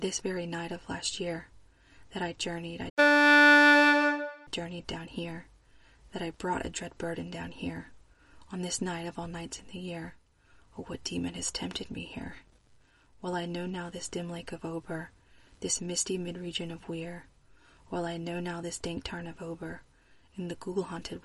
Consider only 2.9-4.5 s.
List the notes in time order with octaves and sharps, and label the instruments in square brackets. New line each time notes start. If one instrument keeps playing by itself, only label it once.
[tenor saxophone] D4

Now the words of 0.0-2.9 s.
this very night of last year, that I journeyed, I